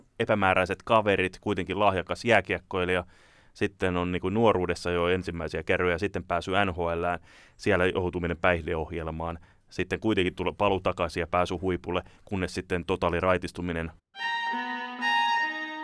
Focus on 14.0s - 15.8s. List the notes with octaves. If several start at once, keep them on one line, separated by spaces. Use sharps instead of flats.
G5 A#5
B3
G#5 A#5
D#4